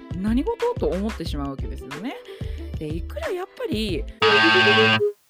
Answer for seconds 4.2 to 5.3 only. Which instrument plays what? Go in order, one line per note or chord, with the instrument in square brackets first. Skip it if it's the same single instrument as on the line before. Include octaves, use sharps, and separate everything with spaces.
[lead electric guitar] G#2 [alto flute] A4
[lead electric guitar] A2 [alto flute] G#4
[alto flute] E4
F#4
G#4
A4
G#4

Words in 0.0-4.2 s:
何事？と思ってしまうわけですよね。でいくらやっぱり